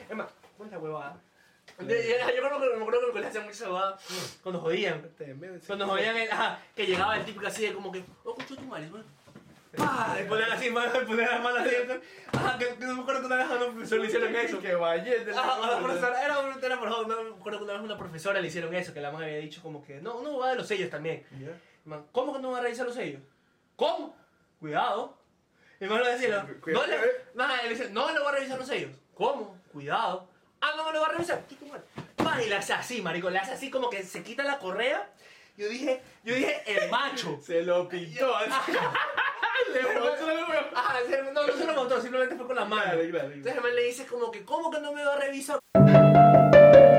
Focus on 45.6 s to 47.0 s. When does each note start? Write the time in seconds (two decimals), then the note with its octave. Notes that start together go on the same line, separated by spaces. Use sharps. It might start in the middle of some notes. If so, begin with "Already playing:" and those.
45.75 D3 G3 E5
45.94 E5
46.15 F5
46.34 E5
46.53 D5
46.73 C#5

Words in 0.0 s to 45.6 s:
Es más, ¿cuál es la huevada? Yo, yo creo que me acuerdo que en el colegio hacían mucha huevada cuando jodían. Te meo, sí. Cuando jodían, el- ajá, que llegaba el típico así de como que, oh, concha tu madre, bueno. ¡Pah! Y ponían así, man, ponían las manos así. Ajá, que, que no me acuerdo que una vez a una profesora le hicieron eso. Que vayete. Ajá, a la profesora, era una, era por favor, no me acuerdo que una vez una profesora le hicieron eso, que la madre había dicho como que, no, no va de los sellos también. Man, ¿Cómo que no va a revisar los sellos? ¿Cómo? Cuidado. Man le decía, no, le, nada, él dice, no le voy a revisar los sellos. ¿Cómo? Cuidado. Ah, no me lo va a revisar. ¿Qué? Pa, y le hace así, marico, le hace así como que se quita la correa. Yo dije, yo dije, el macho. Se lo pintó. no, no se lo mostró, simplemente fue con la mano. Claro, claro. Entonces el man le dice como que, ¿cómo que no me va a revisar?